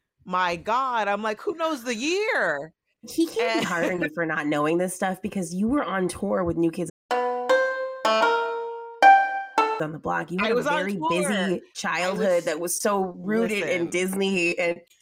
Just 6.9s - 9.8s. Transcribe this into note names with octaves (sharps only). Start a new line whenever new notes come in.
B3
C5
A3
A#4
G5
A4